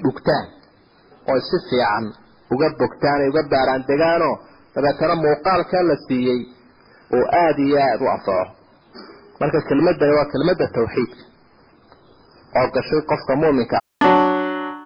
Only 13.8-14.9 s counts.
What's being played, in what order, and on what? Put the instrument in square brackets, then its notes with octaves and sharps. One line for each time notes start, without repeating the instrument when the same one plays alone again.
[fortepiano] F#3 D4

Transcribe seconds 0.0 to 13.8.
dhugtaan oo si fiican uga bogtaan ay uga baaraan degaanoo dabeetana muuqaalkaa la siiyey oo aada iyo aada u anfaco marka kelmadani waa kelmadda tawxiidka oo gashay qofka mu'minka